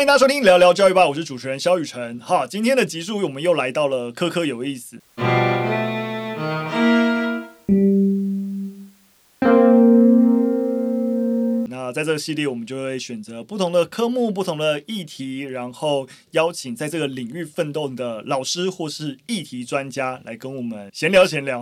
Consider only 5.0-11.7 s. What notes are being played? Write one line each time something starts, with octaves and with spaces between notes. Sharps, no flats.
B2 F3 G3
A3
D#3
A#3 E4 A#4
G3
A#3 C4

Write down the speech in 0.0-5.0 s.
欢迎大家收听聊聊教育吧，我是主持人萧雨辰。好，今天的集数我们又来到了科科有意思。